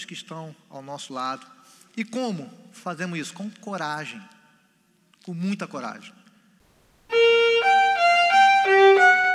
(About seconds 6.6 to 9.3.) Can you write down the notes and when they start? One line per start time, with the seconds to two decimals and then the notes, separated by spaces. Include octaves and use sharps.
7.12 A#4
7.64 G5
7.97 F5
8.32 G5
8.67 G4
8.98 F#5